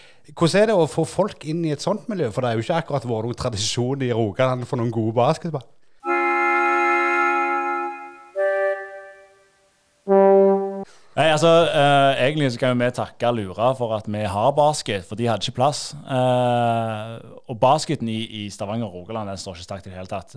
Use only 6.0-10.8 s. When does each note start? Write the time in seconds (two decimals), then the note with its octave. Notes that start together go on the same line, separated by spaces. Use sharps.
6.04 C#4 F4 G#5 E6
8.36 G4 D5
10.08 G3